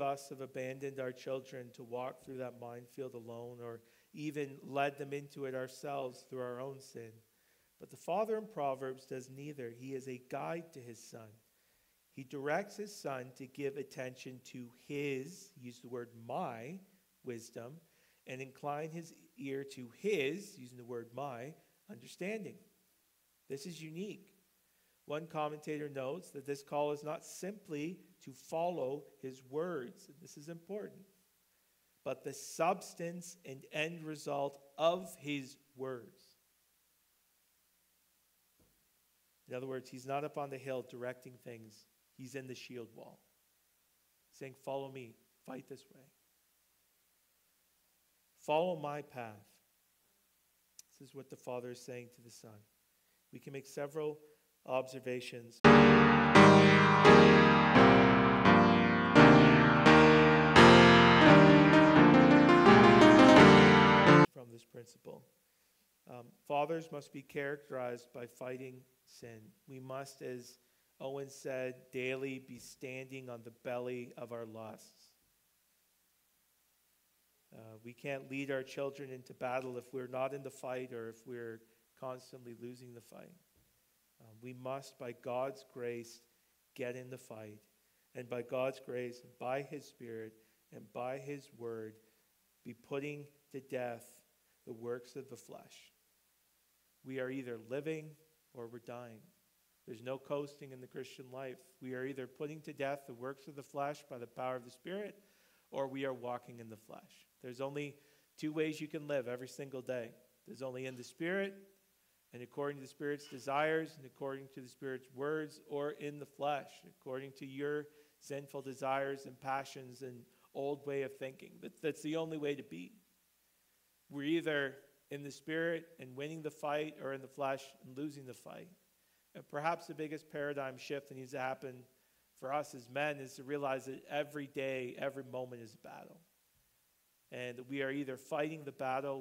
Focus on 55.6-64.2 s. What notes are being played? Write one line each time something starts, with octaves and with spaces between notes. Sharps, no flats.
D#2 D3 G3 A#3 G#4
G#2 D#3 G3
F2 D#3 G3 A#3 G#4
C2 A#2 G3 A#3 C4
G2 F3 A#3
D2 C3 D#3 A#3 D4
D#2 D#3 A#3
F2 C3 F3 A#3
D#4
D#2 D#3 G3 D4
D4
D#4
D2 D3 F3 A#3 D4
C4
D4
F4
C2 A#2 G#3 G4
F4
D#4
C4
D#4
F2 D3 G3 A#3 D4
D3 F3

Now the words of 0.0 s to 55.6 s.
us have abandoned our children to walk through that minefield alone or even led them into it ourselves through our own sin. But the father in Proverbs does neither. He is a guide to his son. He directs his son to give attention to his, use the word my, wisdom, and incline his ear to his, using the word my, understanding. This is unique. One commentator notes that this call is not simply to follow his words, this is important, but the substance and end result of his words. In other words, he's not up on the hill directing things, he's in the shield wall, saying, Follow me, fight this way. Follow my path. This is what the Father is saying to the Son. We can make several observations